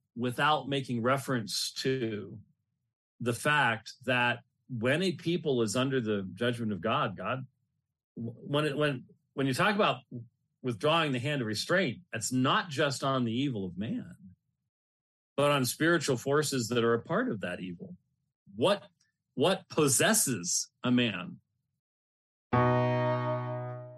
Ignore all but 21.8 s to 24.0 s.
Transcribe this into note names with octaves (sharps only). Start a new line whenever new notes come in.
B2 D#4